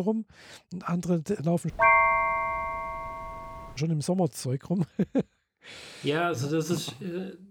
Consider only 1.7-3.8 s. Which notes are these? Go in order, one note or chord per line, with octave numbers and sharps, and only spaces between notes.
E5 A#5 C#6 G6 C7 D7